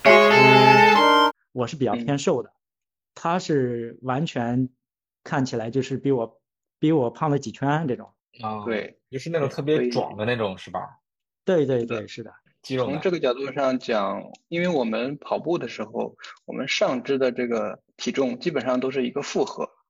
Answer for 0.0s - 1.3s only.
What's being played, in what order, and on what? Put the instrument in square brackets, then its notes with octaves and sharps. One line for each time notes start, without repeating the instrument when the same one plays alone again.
[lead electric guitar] G#3 [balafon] F#4 E5 [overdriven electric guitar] C#5
[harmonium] C3 [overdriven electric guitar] A4
[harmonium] D4 D#4 A#4 [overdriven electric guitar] C6